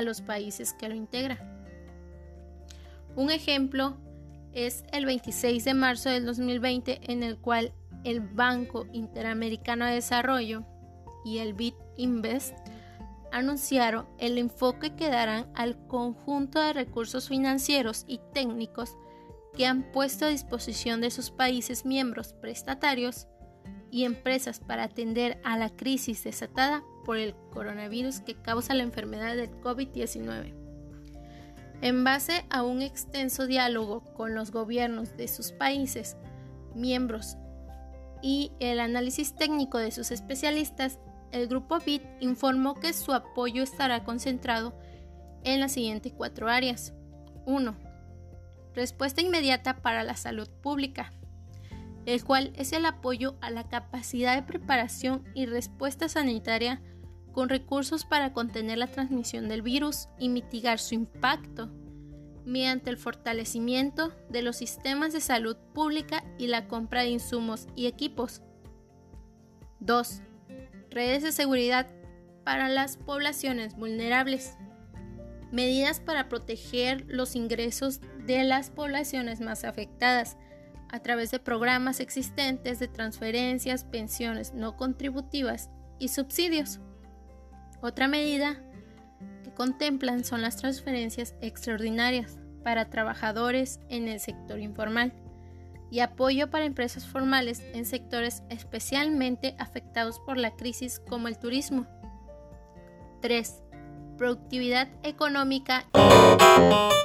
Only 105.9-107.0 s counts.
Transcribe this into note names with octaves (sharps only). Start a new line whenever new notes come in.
C#2 G2 G#3
F#2 A2 D#4 F4 B4 D5
F#4 G#4 B4 E5 F5 G5
F2
G#3
D5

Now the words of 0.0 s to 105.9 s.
los países que lo integran. Un ejemplo es el 26 de marzo del 2020 en el cual el Banco Interamericano de Desarrollo y el BIT Invest anunciaron el enfoque que darán al conjunto de recursos financieros y técnicos que han puesto a disposición de sus países miembros prestatarios y empresas para atender a la crisis desatada por el coronavirus que causa la enfermedad del COVID-19. En base a un extenso diálogo con los gobiernos de sus países miembros y el análisis técnico de sus especialistas, el grupo BIT informó que su apoyo estará concentrado en las siguientes cuatro áreas. 1. Respuesta inmediata para la salud pública, el cual es el apoyo a la capacidad de preparación y respuesta sanitaria con recursos para contener la transmisión del virus y mitigar su impacto mediante el fortalecimiento de los sistemas de salud pública y la compra de insumos y equipos. 2 redes de seguridad para las poblaciones vulnerables, medidas para proteger los ingresos de las poblaciones más afectadas a través de programas existentes de transferencias, pensiones no contributivas y subsidios. Otra medida que contemplan son las transferencias extraordinarias para trabajadores en el sector informal y apoyo para empresas formales en sectores especialmente afectados por la crisis como el turismo. 3. Productividad económica